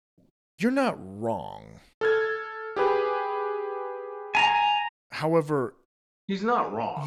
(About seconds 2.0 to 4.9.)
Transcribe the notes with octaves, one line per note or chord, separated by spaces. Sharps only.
A4 F6 G#6
G4 G#4 B4
G#5 A#5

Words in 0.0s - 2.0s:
you're not wrong